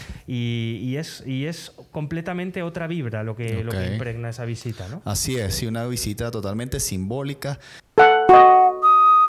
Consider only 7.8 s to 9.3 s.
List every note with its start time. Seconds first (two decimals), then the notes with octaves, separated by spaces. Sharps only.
7.98 A4 F#5
8.29 F#4 D#5 F#5
8.83 D#6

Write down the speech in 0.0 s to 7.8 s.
y, es, y es completamente otra vibra lo que, lo que impregna esa visita, ¿no? Así es, sí, una visita totalmente simbólica,